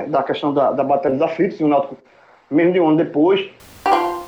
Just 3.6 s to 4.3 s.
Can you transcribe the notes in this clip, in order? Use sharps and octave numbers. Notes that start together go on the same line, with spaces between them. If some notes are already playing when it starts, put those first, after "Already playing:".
G4
F3 F4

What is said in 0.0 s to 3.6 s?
Da questão da, da Batalha dos Aflitos, e o Náutico, mesmo de um ano depois,